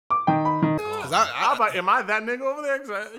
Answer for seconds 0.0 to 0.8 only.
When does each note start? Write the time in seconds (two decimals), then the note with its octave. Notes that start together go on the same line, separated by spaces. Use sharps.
0.10 D6
0.27 D#3 G5
0.45 B5
0.62 D#3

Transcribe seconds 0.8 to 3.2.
Cause I, How I, about, am I that nigga over there?